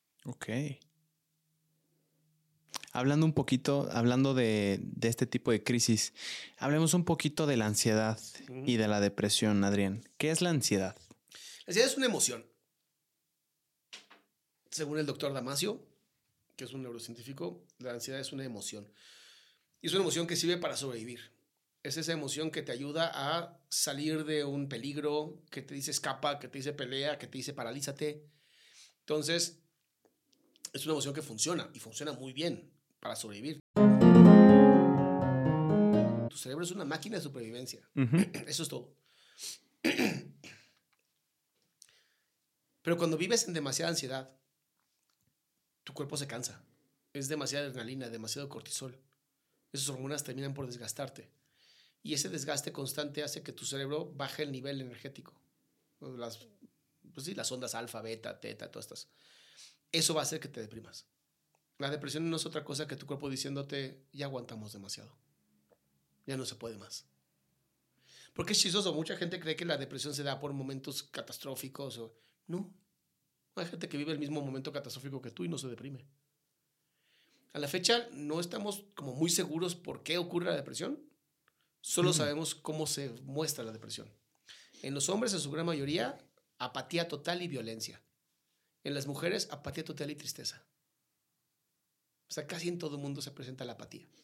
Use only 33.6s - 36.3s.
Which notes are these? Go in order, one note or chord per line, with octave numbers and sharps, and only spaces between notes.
C3 G#3
F3 A#3
A#3
G#3 C4
C#3
F#3
C#3
C3
D#3
G#3
A#2 D#4